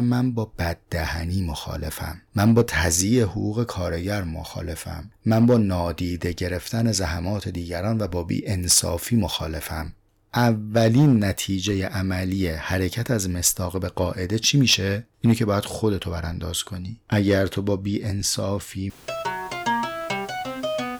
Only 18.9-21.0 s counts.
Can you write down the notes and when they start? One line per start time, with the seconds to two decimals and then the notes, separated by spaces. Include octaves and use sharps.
19.08 E5
19.25 F#3
19.51 F4
19.66 A#3
19.83 E4
20.10 G3
20.29 F#5
20.45 C4
20.63 D#5
20.78 B3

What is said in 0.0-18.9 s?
من با بددهنی مخالفم. من با تضییع حقوق کارگر مخالفم. من با نادیده گرفتن زحمات دیگران و با بی انصافی مخالفم. اولین نتیجه عملی حرکت از مستاق به قاعده چی میشه؟ اینه که باید خودتو برانداز کنی. اگر تو با بی انصافی